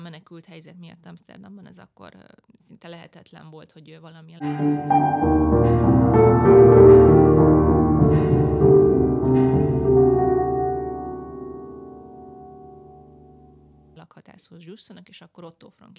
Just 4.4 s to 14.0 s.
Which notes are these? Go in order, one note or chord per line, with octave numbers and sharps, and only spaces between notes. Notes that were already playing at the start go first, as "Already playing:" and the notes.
Already playing: D3 G5
D3
D3 G5
D#2
A#2
C2
A#2 A4
A#2 G4
A4
D#2 G4
D#3
D#2
D#3
D2
D2
D2 G4
C3
C3
D2
C3 G4
F#4
F#4